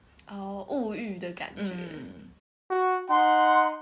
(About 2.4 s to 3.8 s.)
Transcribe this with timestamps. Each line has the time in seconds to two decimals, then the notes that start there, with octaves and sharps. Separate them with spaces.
2.70 F#4
3.10 D#4 F#5 C6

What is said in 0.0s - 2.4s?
哦，物欲的感觉。嗯，